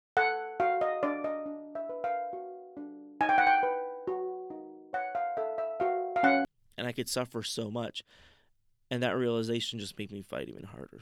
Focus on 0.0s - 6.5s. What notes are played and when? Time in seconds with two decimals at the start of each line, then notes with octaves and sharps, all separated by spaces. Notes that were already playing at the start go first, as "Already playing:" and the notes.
0.17 A4 F#5
0.60 F#4 F5
0.81 D#5
1.03 D4 D5
1.24 D#5
1.46 D4
1.75 E5
1.89 B4
2.04 F5
2.33 F#4
2.77 D4
3.21 D#4 G#5
3.29 G5
3.38 F#5
3.47 G5
3.63 B4
4.08 F#4
4.50 D#4
4.93 C#5 F#5
5.15 F5
5.37 A4 E5
5.58 E5
5.80 F#4 F5
6.16 F5
6.23 C#4 F#5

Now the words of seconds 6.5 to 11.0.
and I could suffer so much. And that realization just made me fight even harder.